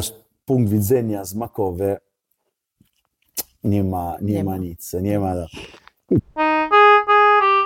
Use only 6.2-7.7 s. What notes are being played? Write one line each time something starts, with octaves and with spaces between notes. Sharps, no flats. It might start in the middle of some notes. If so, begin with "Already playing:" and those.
D#4
G#4
G#4
G4